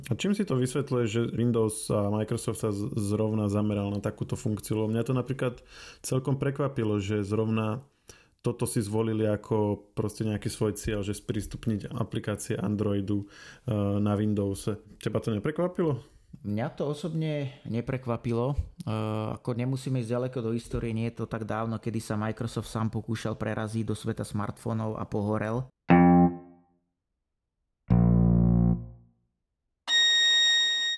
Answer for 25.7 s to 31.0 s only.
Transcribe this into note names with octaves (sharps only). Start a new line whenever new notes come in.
F2
A#1
A#6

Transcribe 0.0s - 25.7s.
A čím si to vysvetľuje, že Windows a Microsoft sa zrovna zameral na takúto funkciu? Mňa to napríklad celkom prekvapilo, že zrovna toto si zvolili ako proste nejaký svoj cieľ, že sprístupniť aplikácie Androidu eh, na Windowse. Teba to neprekvapilo? Mňa to osobne neprekvapilo. Eh, ako nemusíme ísť ďaleko do histórie, nie je to tak dávno, kedy sa Microsoft sám pokúšal preraziť do sveta smartfónov a pohorel.